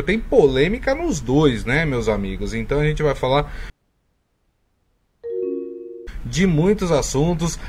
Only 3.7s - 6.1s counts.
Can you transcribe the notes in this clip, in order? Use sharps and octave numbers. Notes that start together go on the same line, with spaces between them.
A#4
F#4
F4
C#4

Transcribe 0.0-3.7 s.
Tem polêmica nos dois, né, meus amigos? Então a gente vai falar